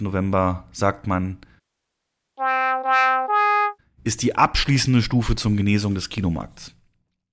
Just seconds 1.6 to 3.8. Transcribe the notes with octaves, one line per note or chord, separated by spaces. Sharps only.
C4
C4
G#4